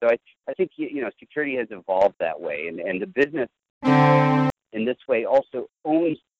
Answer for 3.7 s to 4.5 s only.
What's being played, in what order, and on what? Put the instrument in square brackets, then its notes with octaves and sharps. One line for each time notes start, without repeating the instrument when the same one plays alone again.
[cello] D3 [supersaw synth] C4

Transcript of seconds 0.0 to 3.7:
So I, I think, you know, security has evolved that way. And, and the business